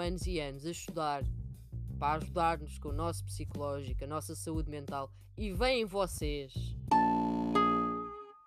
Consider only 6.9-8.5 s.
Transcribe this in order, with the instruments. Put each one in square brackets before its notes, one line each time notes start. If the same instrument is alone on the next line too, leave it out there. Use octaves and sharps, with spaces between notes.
[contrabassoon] A#1 [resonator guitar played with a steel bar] A5
[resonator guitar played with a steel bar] G#4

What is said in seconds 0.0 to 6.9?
anos e anos a estudar para ajudar-nos com o nosso psicológico, a nossa saúde mental e vêm vocês.